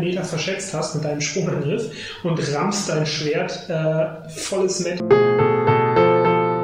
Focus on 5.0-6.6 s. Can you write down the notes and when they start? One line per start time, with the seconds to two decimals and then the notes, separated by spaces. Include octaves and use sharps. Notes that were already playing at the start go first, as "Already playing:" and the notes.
Already playing: A2 F3
5.11 B2 G#4
5.39 B2 A4
5.67 B2 A4
5.96 F3 A4
6.25 F3 A4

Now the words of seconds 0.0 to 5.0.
Meter verschätzt hast mit deinem Sprungangriff und rammst dein Schwert äh, volles Met